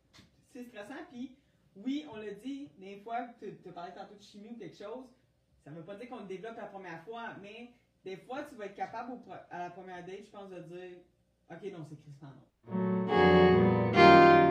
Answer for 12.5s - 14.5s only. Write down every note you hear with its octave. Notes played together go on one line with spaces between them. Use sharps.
A#2 F#3 A3
F2 D3 F#3 A#3 F#4 G#4
A#2 G3 B3
F#2 D#3 G3 A#3 F4 G4